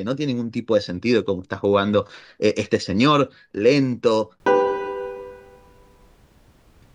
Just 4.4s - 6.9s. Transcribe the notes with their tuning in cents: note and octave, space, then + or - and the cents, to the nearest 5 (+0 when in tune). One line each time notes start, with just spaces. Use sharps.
G4 +10 B4 +0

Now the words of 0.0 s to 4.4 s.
no tiene ningún tipo de sentido como está jugando eh, este señor, lento,